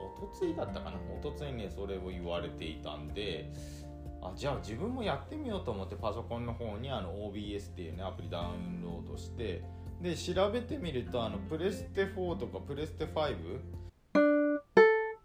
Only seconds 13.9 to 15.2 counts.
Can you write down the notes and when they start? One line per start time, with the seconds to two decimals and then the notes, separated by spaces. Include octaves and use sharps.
14.15 D4
14.77 A4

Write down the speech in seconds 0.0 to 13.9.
おとついだったかなおとついねそれを言われていたんで あじゃあ自分もやってみようと思ってパソコンの方にあの OBS っていうねアプリダウンロードして で調べてみるとあのプレステ4とかプレステ5